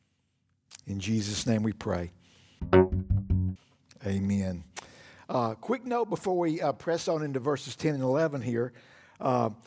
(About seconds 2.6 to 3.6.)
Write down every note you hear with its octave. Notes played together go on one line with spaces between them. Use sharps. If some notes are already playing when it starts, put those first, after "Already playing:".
F2
F#2
F#2
G2
F#2